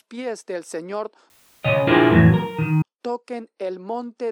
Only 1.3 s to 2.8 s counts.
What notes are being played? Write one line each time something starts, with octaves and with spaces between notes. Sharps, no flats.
C#3 C#5 D#5
D4 E4 F4 G#4 A#4 C5
F2 A2 E3 F#3
A#4
D#3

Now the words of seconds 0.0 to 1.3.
pies del Señor